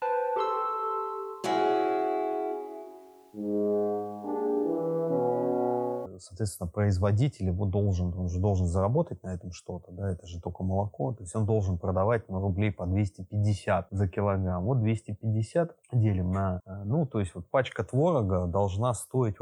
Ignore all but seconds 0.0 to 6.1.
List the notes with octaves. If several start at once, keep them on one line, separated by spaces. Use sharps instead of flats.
B4 C5 G5 A5
G4 A4 A5 C6 C#6 E6
C#4 E4 F#4 G#4
G#2
A#3 D4 G4 G#4
E3
B2 C#4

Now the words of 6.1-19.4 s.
соответственно, производитель его должен, он же должен заработать на этом что-то, да, это же только молоко, то есть он должен продавать на рублей по 250 за килограмм. Вот 250 делим на, э, ну, то есть вот пачка творога должна стоить